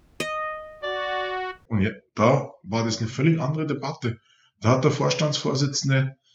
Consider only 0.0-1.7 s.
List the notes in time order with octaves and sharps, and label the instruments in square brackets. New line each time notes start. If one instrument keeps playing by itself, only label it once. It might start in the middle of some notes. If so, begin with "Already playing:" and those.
[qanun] D#5
[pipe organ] F#4 [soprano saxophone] D5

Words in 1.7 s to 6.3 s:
Und ja, da war das eine völlig andere Debatte. Da hat der Vorstandsvorsitzende